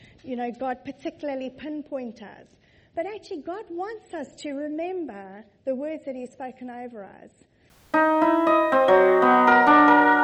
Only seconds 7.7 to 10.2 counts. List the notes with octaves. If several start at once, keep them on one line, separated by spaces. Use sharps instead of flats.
D#4
E4
D#5
C4
F#3
B3
A#4
D4
A#4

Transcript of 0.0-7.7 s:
you know, God particularly pinpoint us. But actually God wants us to remember the words that He's spoken over us.